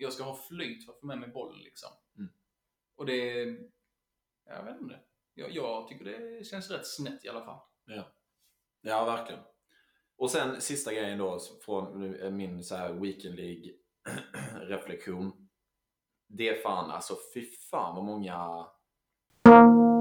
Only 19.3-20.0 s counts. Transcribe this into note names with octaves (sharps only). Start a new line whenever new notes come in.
A#3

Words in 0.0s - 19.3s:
Jag ska ha flyt för att få med mig bollen liksom. Mm. Och det är, jag vet inte. Jag, jag tycker det känns rätt snett i alla fall. Ja. Ja, verkligen. Och sen sista grejen då från nu, min så här Weekend League-reflektion. Det är fan, alltså fy fan vad många